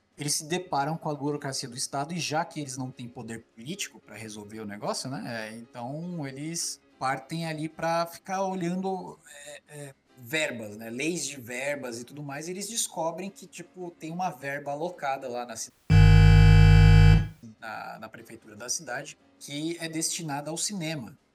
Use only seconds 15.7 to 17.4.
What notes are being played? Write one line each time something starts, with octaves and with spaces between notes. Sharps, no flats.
G1 G2 D#3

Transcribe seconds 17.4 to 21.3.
na, na prefeitura da cidade que é destinada ao cinema.